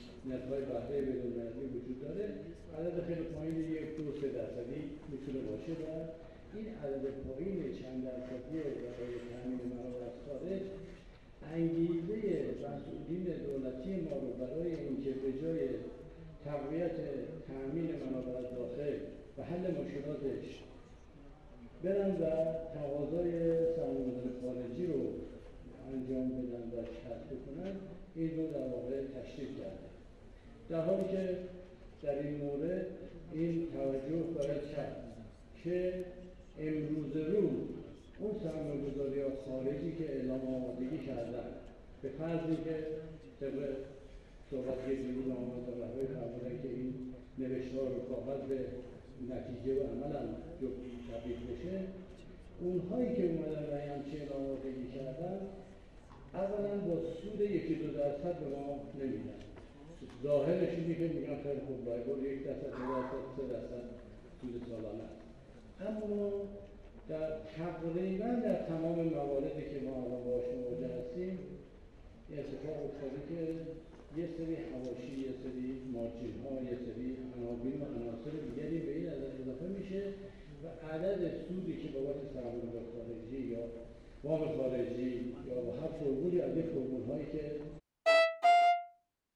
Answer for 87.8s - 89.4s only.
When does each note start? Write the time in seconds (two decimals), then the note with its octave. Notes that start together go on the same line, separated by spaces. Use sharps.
88.06 E5
88.43 F5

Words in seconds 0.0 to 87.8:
نرخ‌های بهره بین‌المللی وجود داره. عدد خیلی پایین یک دو سه درصدی می‌تونه باشه و این عدد پایین چند درصدی برای تامین منابع از خارج انگیزه مسئولین دولتی ما رو برای اینکه به جای تقویت تامین منابع از داخل و حل مشکلاتش برن و تقاضای سرمایه‌گذار خارجی رو انجام بدن و کسب کنن این رو در واقع تشریف کرده در حالی که در این مورد این توجه باید کرد که امروز روز اون سرمایه‌گذاری خارجی که اعلام آمادگی کردن. به فرضی که طبق صحبت که دیروز آمد رهبری فرمودن که این نوشتار رو خواهد به نتیجه و عمل هم تبدیل بشه اونهایی که اومدن و همچین آمادگی کردن اولا با سود یکی دو درصد به ما نمیدن. ظاهرش اینه که میگن خیلی خوب یک درصد دو درصد سه درصد سود سالانه اما در تقریبا در تمام مواردی که ما الان باش مواجه هستیم یه اتفاق افتاده که یه سری حواشی یه سری مارجین ها یه سری عناوین و عناصر دیگری به این عدد اضافه میشه و عدد سودی که بابت سرمایه خارجی یا وام خارجی یا با هر فرمولی از این فرمول هایی که